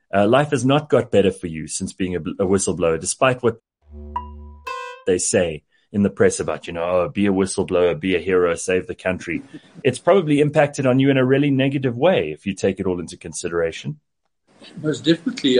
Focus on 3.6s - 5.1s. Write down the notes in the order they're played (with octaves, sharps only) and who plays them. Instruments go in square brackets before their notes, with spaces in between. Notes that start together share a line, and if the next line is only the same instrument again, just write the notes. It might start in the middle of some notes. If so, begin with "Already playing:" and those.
[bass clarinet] D2
[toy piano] B5
[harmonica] B4 [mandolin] C5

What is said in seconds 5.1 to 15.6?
they say in the press about, you know, oh, be a whistleblower, be a hero, save the country. It's probably impacted on you in a really negative way if you take it all into consideration. Most definitely.